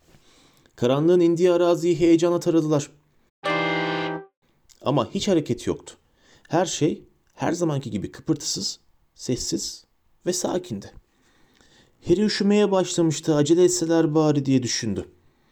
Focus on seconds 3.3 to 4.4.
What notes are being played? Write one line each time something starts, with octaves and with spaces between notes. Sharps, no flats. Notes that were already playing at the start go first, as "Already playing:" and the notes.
E3 D4 D#4 F4 G4 C5 D5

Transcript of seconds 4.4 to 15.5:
Ama hiç hareket yoktu. Her şey her zamanki gibi kıpırtısız, sessiz ve sakindi. Harry üşümeye başlamıştı, acele etseler bari diye düşündü.